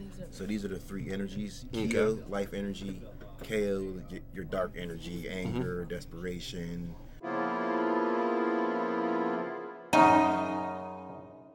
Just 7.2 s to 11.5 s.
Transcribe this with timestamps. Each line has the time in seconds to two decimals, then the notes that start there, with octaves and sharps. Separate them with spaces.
7.22 C#3 F3 A#3 B3 E4 F4
9.93 F#2 C#3 D#4 D#5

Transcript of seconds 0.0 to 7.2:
So these are the three energies: Kyo, life energy; KO, your dark energy, anger, desperation,